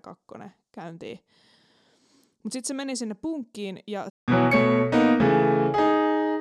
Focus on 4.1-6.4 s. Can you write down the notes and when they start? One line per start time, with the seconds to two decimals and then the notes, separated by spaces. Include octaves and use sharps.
4.28 B2 E3 F#3
4.51 B2 A3 C#5 C#7
4.92 A#3 B3 D#4
5.20 C#3 E3 A3
5.74 D#4 G#4